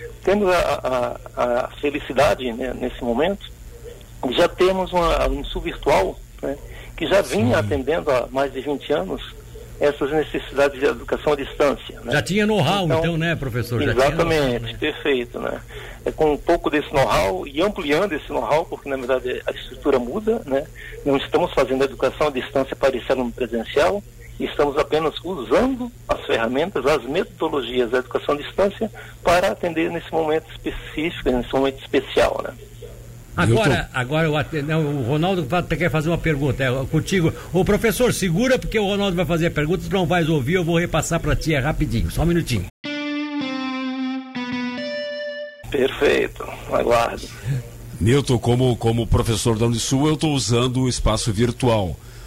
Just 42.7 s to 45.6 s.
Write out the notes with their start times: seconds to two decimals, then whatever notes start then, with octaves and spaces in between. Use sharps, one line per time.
42.85 D4
43.41 C4
44.36 B3
44.52 B3
44.78 D5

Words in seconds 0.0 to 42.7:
Temos a, a, a felicidade né? nesse momento já temos uma, um sul virtual né, que já vinha Sim. atendendo há mais de 20 anos essas necessidades de educação à distância. Né? Já tinha know-how, então, então, né, professor? Exatamente, né? perfeito. Né? É com um pouco desse know-how e ampliando esse know-how, porque na verdade a estrutura muda, né? não estamos fazendo educação à distância parecendo no presencial, estamos apenas usando as ferramentas, as metodologias da educação à distância para atender nesse momento específico, nesse momento especial. Né? Agora, agora o, não, o Ronaldo quer fazer uma pergunta é, contigo. O professor, segura porque o Ronaldo vai fazer a pergunta, tu não vais ouvir, eu vou repassar para ti é rapidinho, só um minutinho.